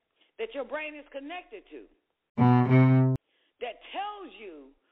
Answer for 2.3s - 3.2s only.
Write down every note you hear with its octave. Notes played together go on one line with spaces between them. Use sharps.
B2
C3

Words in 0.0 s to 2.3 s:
that your brain is connected to.